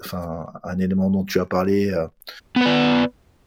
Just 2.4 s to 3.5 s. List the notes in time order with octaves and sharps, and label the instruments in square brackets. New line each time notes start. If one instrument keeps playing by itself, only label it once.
[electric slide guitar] B3
B4
D5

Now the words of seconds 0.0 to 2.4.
enfin, un élément dont tu as parlé, euh,